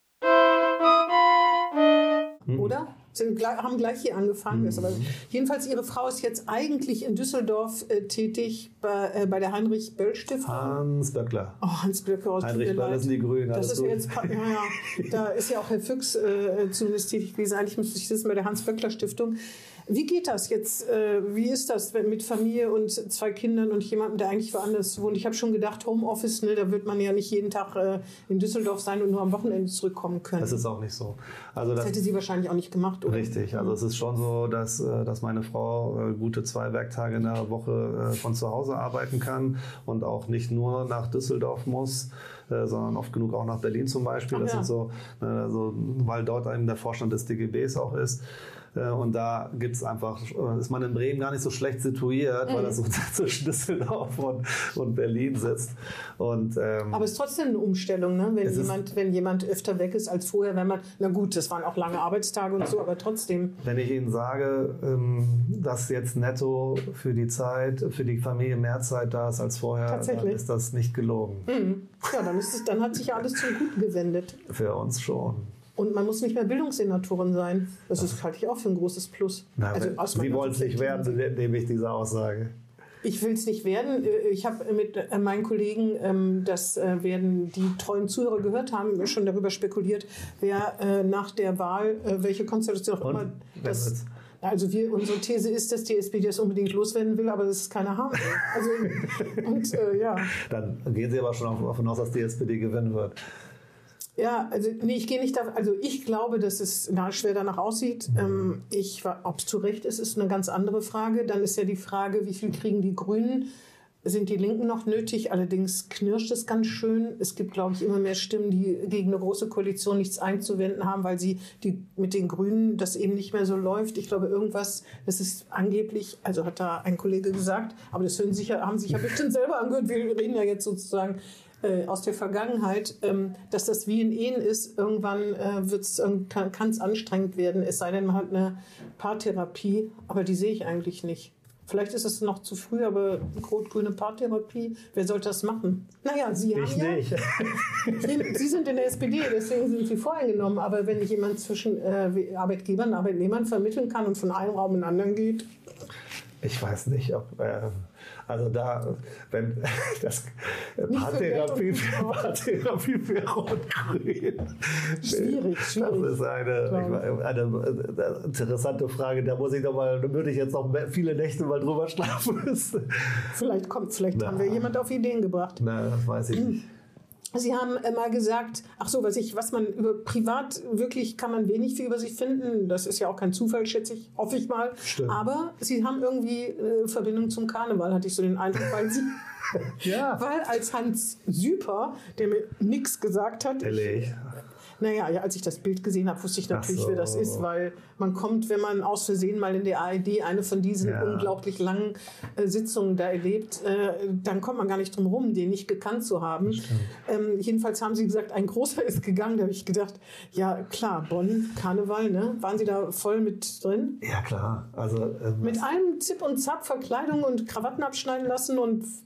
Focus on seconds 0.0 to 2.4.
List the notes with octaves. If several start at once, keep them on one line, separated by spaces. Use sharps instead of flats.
E4 C5
E4 D#6
F4 B5
D4 D#5